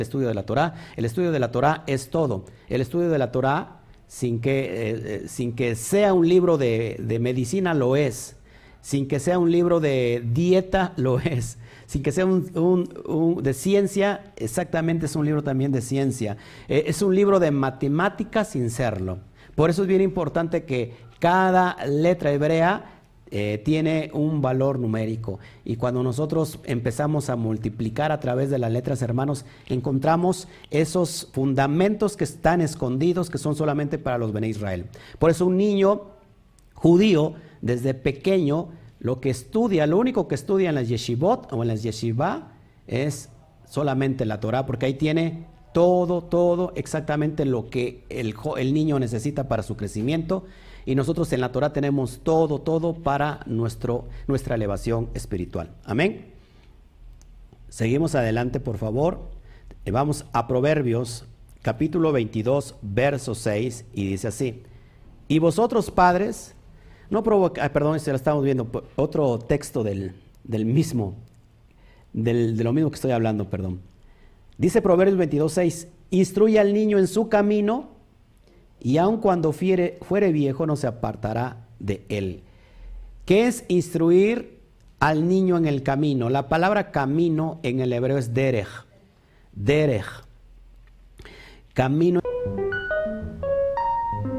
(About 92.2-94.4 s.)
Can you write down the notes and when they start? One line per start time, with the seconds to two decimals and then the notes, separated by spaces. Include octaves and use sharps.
92.25 B4
92.46 G2
92.58 G4
92.72 F#6
92.91 D#5
93.06 A3
93.22 E2
93.43 C#5
93.77 A#5
94.13 G#2
94.25 C4